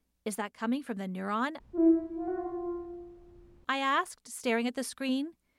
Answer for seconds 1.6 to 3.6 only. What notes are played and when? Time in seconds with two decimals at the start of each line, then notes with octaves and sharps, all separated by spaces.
1.73 F4
1.78 E4
2.16 F4
2.27 F#4
2.38 F4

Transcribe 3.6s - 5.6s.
I asked, staring at the screen.